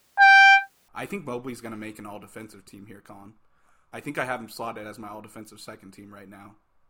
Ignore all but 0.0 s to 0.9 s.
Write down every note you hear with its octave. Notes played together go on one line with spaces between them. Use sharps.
G5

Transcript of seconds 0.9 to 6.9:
I think Mobley's going to make an all defensive team here, Colin. I think I have him slotted as my all defensive second team right now.